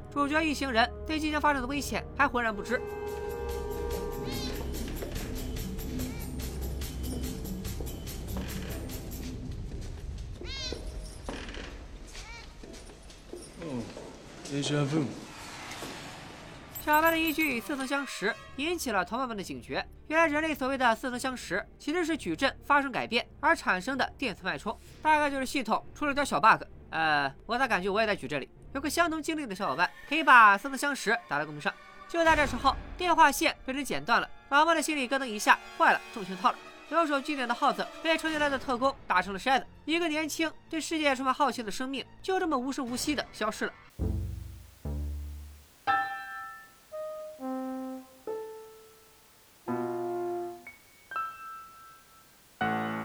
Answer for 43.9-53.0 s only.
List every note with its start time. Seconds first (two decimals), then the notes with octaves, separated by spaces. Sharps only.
43.99 B1 F2 A2
44.85 D2
45.87 G5 E6 A6
46.93 D#5
47.41 C4
48.27 A4
49.68 B2 F4
50.67 C#7
51.11 E6 G6
52.61 A1 A3 F#5 F#6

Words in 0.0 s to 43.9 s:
主角一行人对即将发生的危险还浑然不知。Deja vu. 小白的一句似曾相识，引起了同伴们的警觉。原来人类所谓的似曾相识，其实是矩阵发生改变而产生的电磁脉冲，大概就是系统出了点小 bug。呃，我咋感觉我也在矩阵里？有个相同经历的小伙伴可以把似曾相识打在公屏上。就在这时候，电话线被人剪断了，老莫的心里咯噔一下，坏了，中圈套了。留守据点的耗子被冲进来的特工打成了筛子，一个年轻、对世界充满好奇的生命就这么无声无息的消失了。